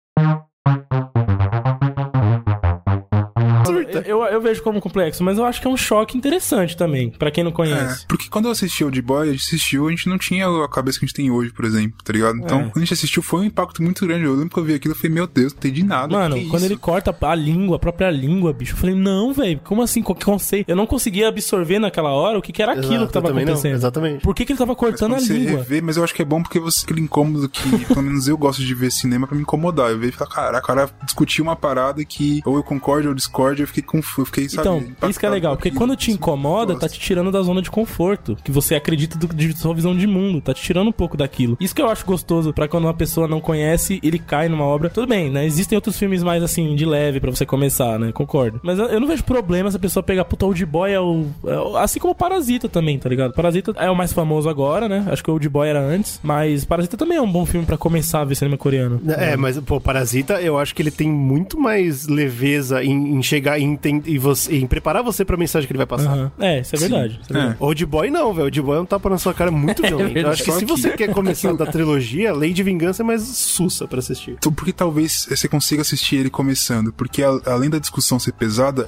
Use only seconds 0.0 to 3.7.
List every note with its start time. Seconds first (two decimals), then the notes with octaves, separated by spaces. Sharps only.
0.17 D#3
0.66 C#3
0.91 C3
1.15 A#2
1.28 G2
1.39 G2
1.52 A#2
1.65 C3
1.81 C#3
1.97 C#3
2.14 C3
2.22 G#2
2.29 A#2
2.47 G#2
2.63 F2
2.87 G2
3.12 G#2
3.36 A#2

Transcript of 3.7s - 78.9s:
surta. Eu, eu vejo como complexo, mas eu acho que é um choque interessante também, pra quem não É, conhece. porque quando eu assisti Old Boy, a gente assistiu, a gente não tinha a cabeça que a gente tem hoje, por exemplo, tá ligado? Então, É. quando a gente assistiu, foi um impacto muito grande. Eu lembro que eu vi aquilo e falei, meu Deus, não entendi nada. Mano, que quando isso? ele corta a língua, a própria língua, bicho, eu falei, não, velho, como assim? Qual que conceito? Eu não conseguia absorver naquela hora o que, que era aquilo Exato, que tava eu também não, acontecendo. exatamente. Por que, que ele tava Mas cortando a língua? rever, mas eu acho que é bom porque você aquele incômodo que, pelo menos eu gosto de ver cinema pra me incomodar. Eu vejo e falo, caraca, o cara discutiu uma parada que ou eu concordo ou eu discordo, eu fiquei confuso, eu fiquei, sabe, Então, isso que é legal, porque quando te eu incomoda, tá te tirando da zona de conforto, que você acredita do, de sua visão de mundo, tá te tirando um pouco daquilo. Isso que eu acho gostoso pra quando uma pessoa não conhece, ele cai numa obra. Tudo bem, né? Existem outros filmes mais assim, de leve pra você começar, né? Concordo. Mas eu, eu não vejo problema se a pessoa pegar, puta, Old Boy é o, é Assim como Parasita também, tá ligado? Parasita é o mais famoso agora, né? Acho que o Old Boy era antes, mas Parasita também é um bom filme pra começar a ver cinema coreano. É, mas, pô, Parasita, eu acho que ele tem muito mais leveza em, em chegar em, enten- em, você, em preparar você pra mensagem que ele vai passar. Aham. É, isso é verdade. Isso é É. verdade. Old Boy não, velho. Old Boy é um tapa na sua cara muito violento. eu acho que Só se que- você quer começar da trilogia, Lei de Vingança é mais sussa pra assistir. Então, porque talvez você consiga assistir ele começando, porque a- além da discussão ser pesada,